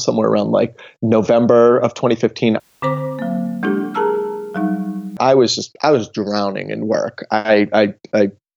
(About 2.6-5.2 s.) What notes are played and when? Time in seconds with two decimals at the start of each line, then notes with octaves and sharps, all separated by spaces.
2.82 D3 C4 C5 D6
3.19 F#3 A#3
3.63 G#3 D4 E4 G4 A4
3.94 G#4 A#4 A5 A#5 E6 F6
4.54 F#3 G3 D#4